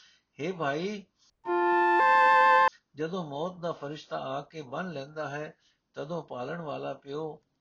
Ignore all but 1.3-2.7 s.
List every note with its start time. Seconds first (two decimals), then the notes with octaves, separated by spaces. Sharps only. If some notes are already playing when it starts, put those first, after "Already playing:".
1.47 F4 A5
1.99 C5